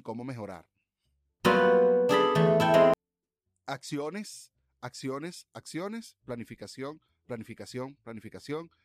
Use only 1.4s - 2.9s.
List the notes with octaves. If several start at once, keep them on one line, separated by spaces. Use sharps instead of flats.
F#3 G3 A#3 B3 F4 F#4
D4 G#4 A4 B5
E2 A3
E4 A4 G5
G#3 C4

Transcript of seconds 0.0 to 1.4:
cómo mejorar